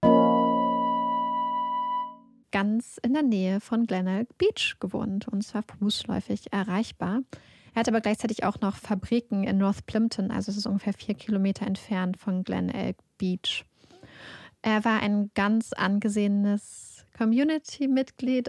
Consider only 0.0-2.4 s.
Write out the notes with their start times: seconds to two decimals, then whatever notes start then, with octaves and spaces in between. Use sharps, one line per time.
0.03 F3 A#3 C#4 D#5 B5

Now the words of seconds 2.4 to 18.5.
ganz in der Nähe von Glenelg Beach gewohnt und zwar fußläufig erreichbar. Er hat aber gleichzeitig auch noch Fabriken in North Plimpton, also es ist ungefähr vier Kilometer entfernt von Glenelg Beach. Er war ein ganz angesehenes Community-Mitglied,